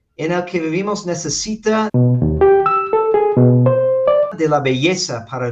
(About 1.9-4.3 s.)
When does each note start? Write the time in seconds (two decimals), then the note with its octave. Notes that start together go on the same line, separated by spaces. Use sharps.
1.94 B2
2.22 D#2
2.41 G4
2.66 E6
2.93 A4
3.14 G#4
3.37 B2
3.66 C5
4.08 D5